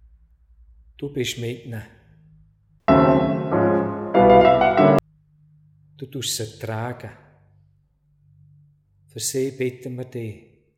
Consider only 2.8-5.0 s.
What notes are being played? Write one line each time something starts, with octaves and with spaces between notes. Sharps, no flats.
D#2 C#3 F#3 A3 C4 E5
G#2 F3 G#3 C#4
C2 B2 G3 B3 E4 F5
F5
F5
E5
F#5
D3 G3 A#3 C#4 E5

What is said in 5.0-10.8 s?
Du tust sie tragen. Für sie bitten wir dich